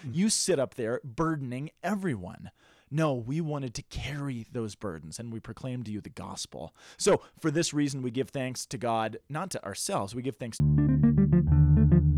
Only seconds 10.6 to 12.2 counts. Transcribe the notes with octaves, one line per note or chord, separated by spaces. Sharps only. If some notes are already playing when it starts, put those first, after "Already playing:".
Already playing: D2 D3
D4
C4
A#3
G3
F3
D#2 D3
A3
F3